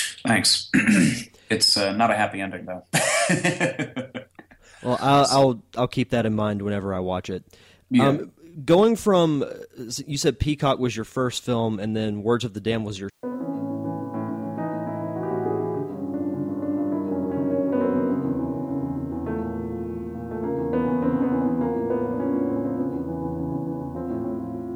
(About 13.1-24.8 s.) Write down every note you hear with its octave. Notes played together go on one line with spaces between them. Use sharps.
B3
C4
E3 C#4
A2
A2
E3
E3
A2
A2
E3
E3 D#4
A2
A2 E4
E3
E3 F#4
G4
A2 F#4
A2 G#4
E3
D3 G4
G2 C#4
F3
D4
G2
D3 C#4
G2
F3 D4
G2
D#3 E4
F#2
C#4
F#2
C#4
D#3
D#3 C#4
F#2
B3
F#2 C4
D#3
C#3
E2
E3
E2
C#3
E2
E3
E2
F3 A3
A#2
A#2
F3
F3
A#2
A#2
F3 A3
C#3 A#3
E2
E3 B3
E2
C#3 C4
E2 B3
E3
B3
E2
F3 A#3
A2
A2 B3
F3
D4
F3 C#4
A2
A2 C4
C#4
F3 C4
C#3 B3
E2
E3
E2
C#3
E2
E3
E2
F3 C4
A2
A2
F3
F3